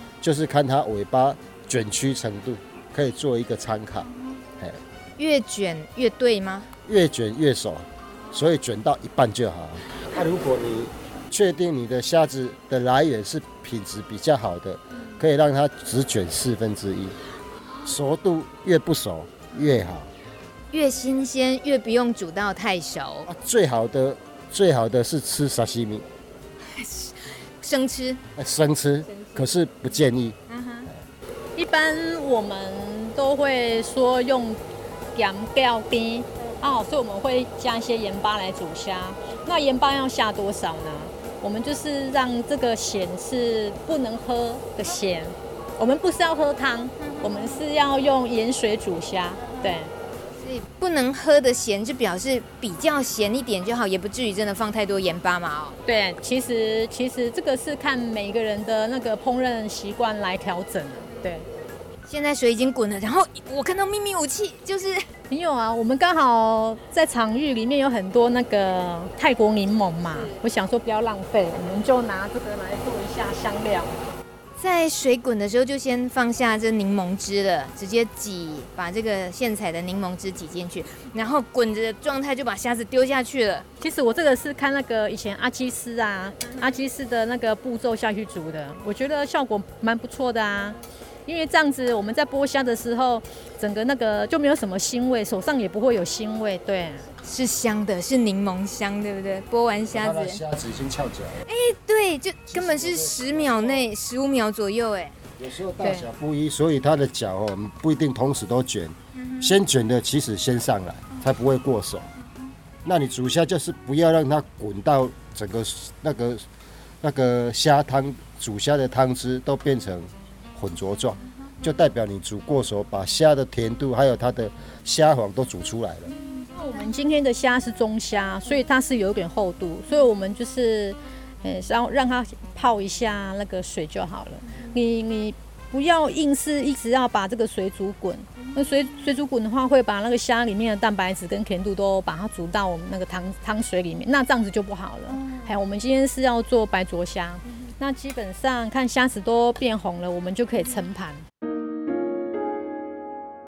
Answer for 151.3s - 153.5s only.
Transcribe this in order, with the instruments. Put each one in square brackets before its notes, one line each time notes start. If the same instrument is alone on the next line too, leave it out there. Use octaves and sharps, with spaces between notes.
[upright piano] A#3 D#4
C#4 F4
D#4 G#4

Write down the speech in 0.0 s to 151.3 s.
就是看它尾巴卷曲程度。可以做一个参考，越卷越对吗？越卷越熟，所以卷到一半就好。那如果你确定你的虾子的来源是品质比较好的，可以让它只卷四分之一，熟度越不熟越好，越新鲜越不用煮到太熟。最好的最好的是吃沙西米，生吃，生吃，可是不建议。一般我们都会说用盐标低哦，所以我们会加一些盐巴来煮虾。那盐巴要下多少呢？我们就是让这个咸是不能喝的咸。我们不是要喝汤，我们是要用盐水煮虾。对，所以不能喝的咸就表示比较咸一点就好，也不至于真的放太多盐巴嘛。哦，对，其实其实这个是看每个人的那个烹饪习惯来调整的。对，现在水已经滚了，然后我看到秘密武器就是没有啊。我们刚好在场域里面有很多那个泰国柠檬嘛，我想说不要浪费，我们就拿这个来做一下香料。在水滚的时候就先放下这柠檬汁了，直接挤，把这个现采的柠檬汁挤进去，然后滚着状态就把虾子丢下去了。其实我这个是看那个以前阿基斯啊，阿基斯的那个步骤下去煮的，我觉得效果蛮不错的啊。因为这样子，我们在剥虾的时候，整个那个就没有什么腥味，手上也不会有腥味，对，是香的，是柠檬香，对不对？剥完虾子，虾子已经翘脚了。哎，对，就根本是十秒内，十五秒左右，哎。有时候大小不一，所以它的脚哦，我们不一定同时都卷，先卷的起始先上来，才不会过手。那你煮虾就是不要让它滚到整个那个那个虾汤煮虾的汤汁都变成。浑浊状，就代表你煮过熟，把虾的甜度还有它的虾黄都煮出来了。那我们今天的虾是中虾，所以它是有点厚度，所以我们就是，呃，让让它泡一下那个水就好了。你你不要硬是一直要把这个水煮滚，那水水煮滚的话，会把那个虾里面的蛋白质跟甜度都把它煮到我们那个汤汤水里面，那这样子就不好了。还有，我们今天是要做白灼虾。那基本上看虾子都变红了，我们就可以盛盘。